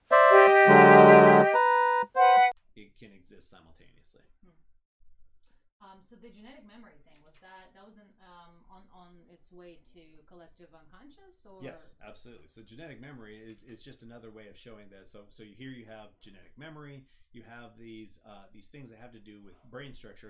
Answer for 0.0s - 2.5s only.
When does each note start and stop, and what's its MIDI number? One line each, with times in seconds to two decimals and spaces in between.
0.11 0.46 72
0.11 0.46 74
0.11 0.46 76
0.30 1.53 67
0.30 1.53 75
0.67 1.42 50
0.67 1.42 54
0.67 1.42 56
1.54 2.02 71
1.54 2.02 82
2.16 2.46 71
2.16 2.36 72
2.16 2.46 78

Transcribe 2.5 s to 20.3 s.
it can exist simultaneously Um, so the genetic memory thing was that that wasn't um, on on its way to collective unconscious or Yes, absolutely. So genetic memory is, is just another way of showing that. So so here you have genetic memory. You have these uh, these things that have to do with brain structure.